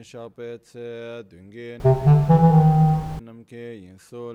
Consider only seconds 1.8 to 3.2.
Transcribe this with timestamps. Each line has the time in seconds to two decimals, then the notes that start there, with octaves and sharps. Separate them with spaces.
1.85 C3
2.06 D3
2.29 E3
2.42 E3
2.52 D#3